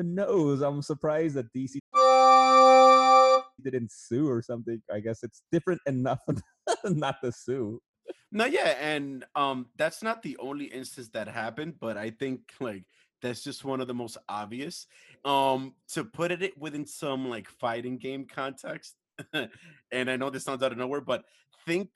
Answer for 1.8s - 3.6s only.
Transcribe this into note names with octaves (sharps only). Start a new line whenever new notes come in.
C4 D6